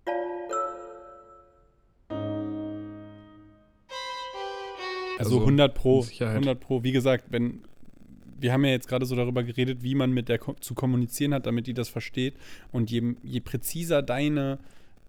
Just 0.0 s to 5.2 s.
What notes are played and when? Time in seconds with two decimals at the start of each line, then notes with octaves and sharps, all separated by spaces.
0.07 F4 C#5 D5 F5 A5
0.49 A4 C#5 E6
2.10 G#2 C#4 D#4
3.90 C5 B5
4.34 G4 B4
4.77 F#4